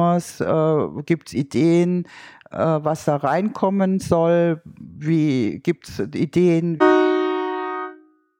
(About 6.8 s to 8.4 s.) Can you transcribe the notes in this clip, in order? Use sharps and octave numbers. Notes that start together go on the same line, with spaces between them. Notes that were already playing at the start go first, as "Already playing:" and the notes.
Already playing: D#4 F#4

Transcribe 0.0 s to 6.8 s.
wir es, äh, gibt es Ideen, äh, was da reinkommen soll, wie gibt es Ideen,